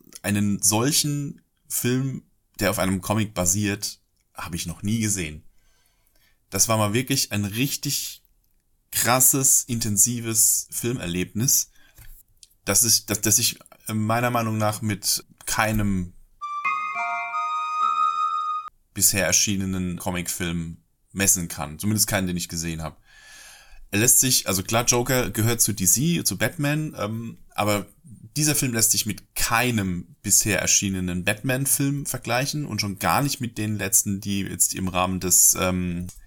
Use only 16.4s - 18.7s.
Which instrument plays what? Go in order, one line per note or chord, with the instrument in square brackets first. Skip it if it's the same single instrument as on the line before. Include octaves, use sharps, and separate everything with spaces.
[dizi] D6
[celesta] C#6 C7 D#7 [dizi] D#6
[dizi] F5 [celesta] A#5 D7
[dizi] D#6
[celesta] D6 E6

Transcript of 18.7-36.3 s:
bisher erschienenen Comicfilm messen kann. Zumindest keinen, den ich gesehen habe. Er lässt sich, also klar, Joker gehört zu DC, zu Batman, ähm, aber dieser Film lässt sich mit keinem bisher erschienenen Batman-Film vergleichen und schon gar nicht mit den letzten, die jetzt im Rahmen des ähm,